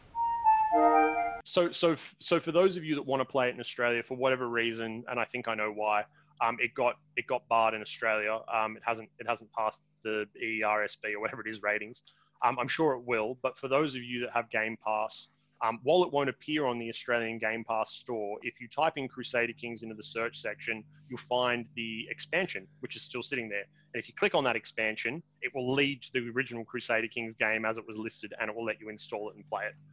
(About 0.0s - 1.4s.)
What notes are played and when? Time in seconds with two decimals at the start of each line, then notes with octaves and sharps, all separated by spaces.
0.16 A#5
0.43 A5
0.72 D#4 A#4 F5
0.92 G5
1.14 F5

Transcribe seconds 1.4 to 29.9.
So, so, so for those of you that want to play it in Australia for whatever reason, and I think I know why, um, it got it got barred in Australia. Um, it hasn't it hasn't passed the ERSB or whatever it is ratings. Um, I'm sure it will, but for those of you that have Game Pass, um, while it won't appear on the Australian Game Pass store, if you type in Crusader Kings into the search section, you'll find the expansion, which is still sitting there. And if you click on that expansion, it will lead to the original Crusader Kings game as it was listed, and it will let you install it and play it.